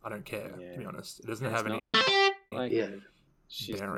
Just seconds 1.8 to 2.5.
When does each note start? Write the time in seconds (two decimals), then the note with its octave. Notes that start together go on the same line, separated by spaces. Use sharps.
1.94 A3
2.01 C5
2.07 G4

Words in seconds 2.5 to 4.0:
Like, yeah. She's bearing.